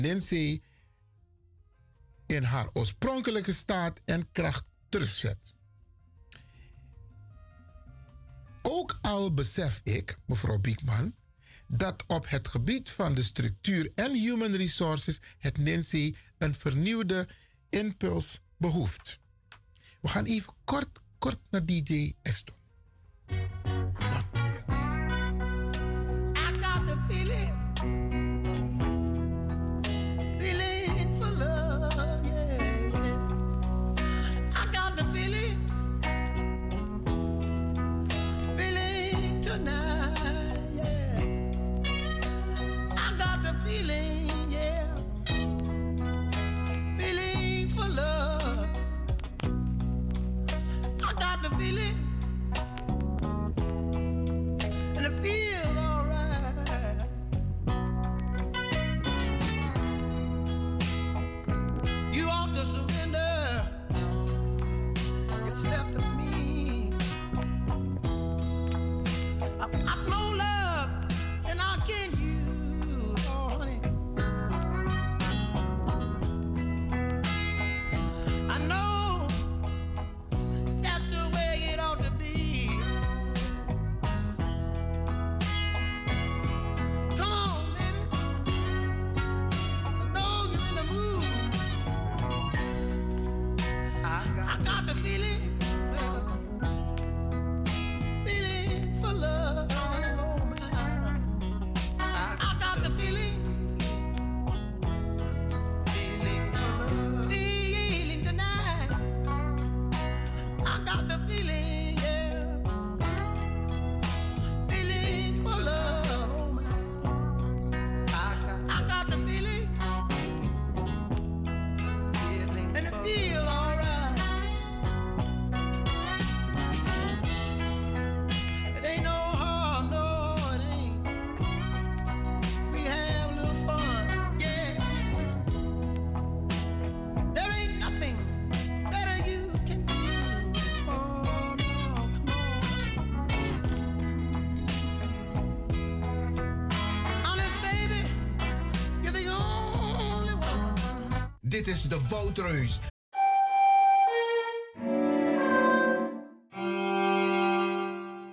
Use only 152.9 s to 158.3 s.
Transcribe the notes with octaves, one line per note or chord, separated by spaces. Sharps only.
G5
G5
A#4
F#3 A#3 D4 E4
C5
G3 F4 G4